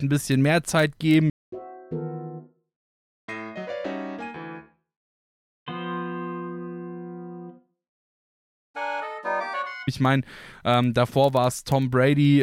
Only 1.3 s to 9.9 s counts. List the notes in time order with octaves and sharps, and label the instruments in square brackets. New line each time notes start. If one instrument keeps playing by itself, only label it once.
[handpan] F#4 C5 E5
D#3 E3 B3 F4 A4 A#4
[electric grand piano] A2 E5 A#6 C7 D#7
F#3 D#5
B4 C#5 D5 F5
G3 C#4 D#4 F#4 E5
A#3 G#5 D#7
D2 E3
[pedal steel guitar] F3 B3 C5
[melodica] D4 A#4 F#5 G#5
A4 D#5
G3 B3 D#4 F4
A#3 G4 D6
F#4 C#5 D5 F#5
F#5 C6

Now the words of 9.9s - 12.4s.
Ich meine, ähm, davor war es Tom Brady.